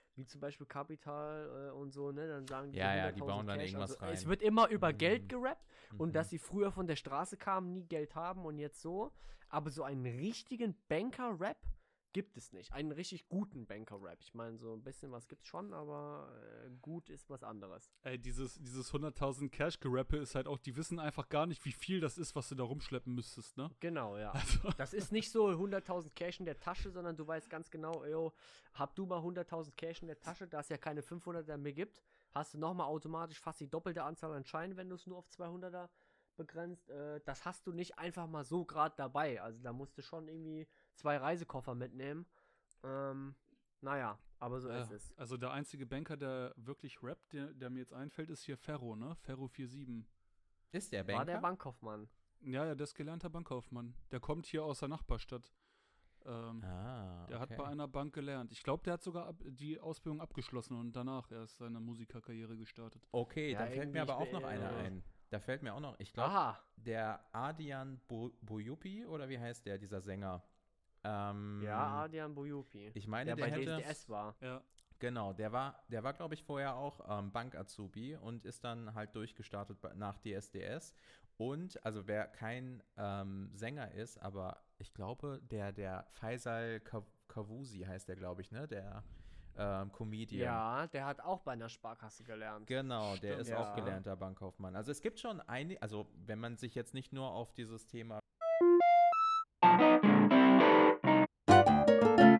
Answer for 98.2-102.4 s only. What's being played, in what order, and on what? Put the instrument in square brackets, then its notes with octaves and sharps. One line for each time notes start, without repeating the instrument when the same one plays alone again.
[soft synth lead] E5
F4
F5
E6
[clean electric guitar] B1 F3 A5
B3 D#4 D#5
A#2 D3 G#3
G3 C4 E4
D#4 G4 A4 B4 C5 D5
C2 D#4
[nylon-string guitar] G2 G3 F4 G4 G#4 F#5
D2 G5
A#4 C#5
A#3 A4
C#3 A3 C#4 F4